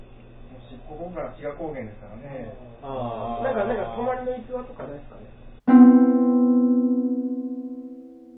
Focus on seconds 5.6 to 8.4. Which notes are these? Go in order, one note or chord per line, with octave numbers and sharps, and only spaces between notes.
B3 C4 E4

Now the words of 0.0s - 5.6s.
し、ここから志賀高原ですからね。ああ。なんか、なんか泊まりの逸話とかないですかね？